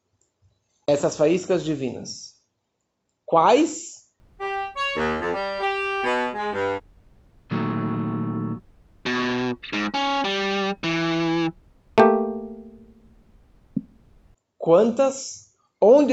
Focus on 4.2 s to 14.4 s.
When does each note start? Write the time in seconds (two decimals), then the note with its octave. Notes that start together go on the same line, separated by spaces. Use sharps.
4.41 G4
4.76 C#5
4.96 D#2
5.21 F2
5.34 G3
5.61 G4
6.04 B2
6.34 G#3
6.53 G2
7.51 A#2 D#3 F#3 A3
9.06 B2
9.73 G#2
9.94 C#4
10.25 G3
10.84 E3
11.98 A3 A#3 G4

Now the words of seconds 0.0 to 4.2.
essas faíscas divinas. Quais?